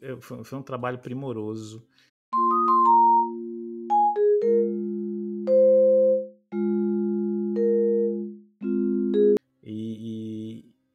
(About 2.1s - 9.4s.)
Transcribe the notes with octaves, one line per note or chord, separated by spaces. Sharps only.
A#3 F4 C6
D#6
C6
A#5
G#5
G#4
G#3 F4 A#4
C5
G#3 F4
A#4
G#3 C4 F4
G#4